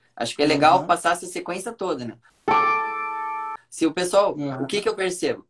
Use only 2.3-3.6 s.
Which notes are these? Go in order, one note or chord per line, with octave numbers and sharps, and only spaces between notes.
A4 D6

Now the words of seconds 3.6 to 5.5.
Se o pessoal, uhum. o que que eu percebo?